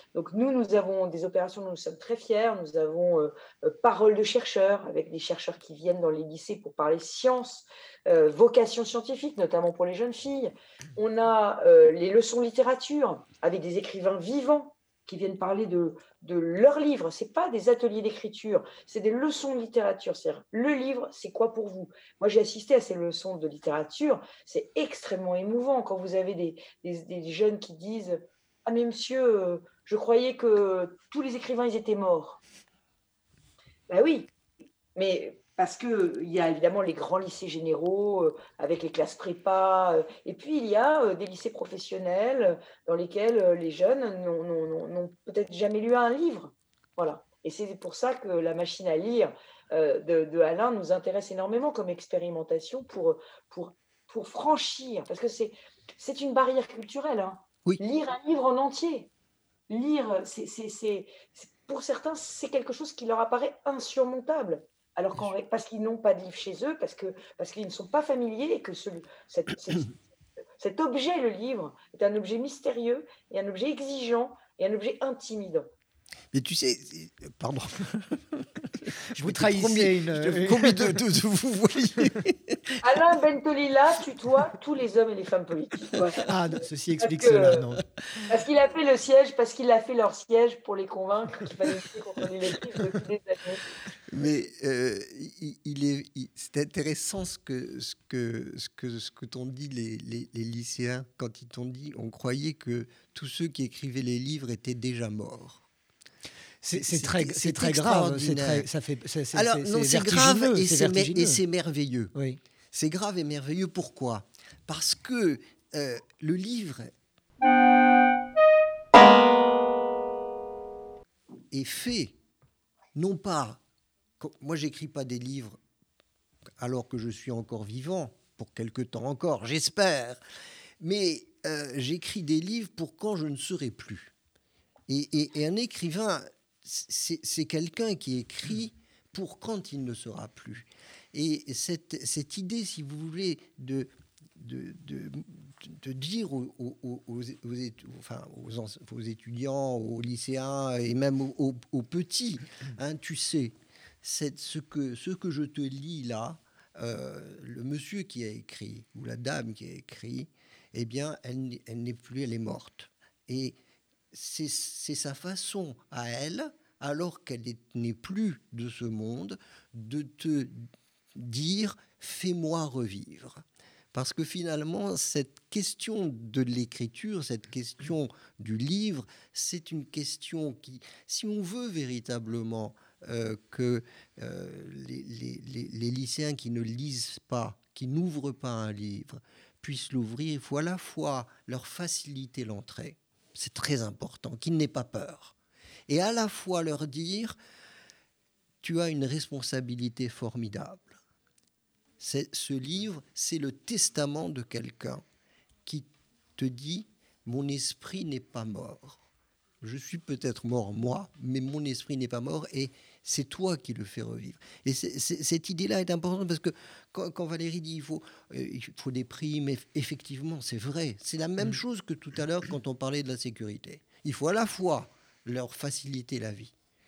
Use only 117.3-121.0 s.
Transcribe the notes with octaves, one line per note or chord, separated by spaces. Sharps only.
B3 D4 C5 F#5 G5
D#5
G#3 A#3 B3 B5